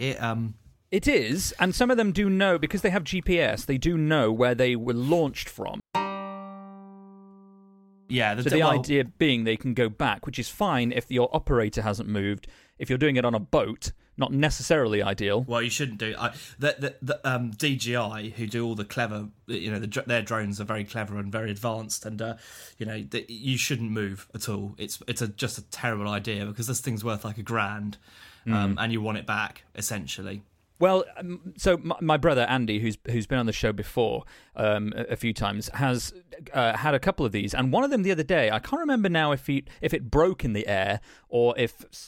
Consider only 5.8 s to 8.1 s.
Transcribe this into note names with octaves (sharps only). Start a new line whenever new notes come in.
G3 A#5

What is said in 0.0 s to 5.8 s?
It um it is, and some of them do know because they have GPS. They do know where they were launched from.